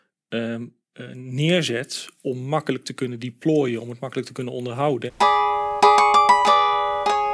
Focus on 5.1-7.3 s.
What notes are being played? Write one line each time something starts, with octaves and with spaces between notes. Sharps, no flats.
G#4 D5 B5
G#4 D5 B5
C#6
D6
B5
G#4 B4 D5
G#4 C#5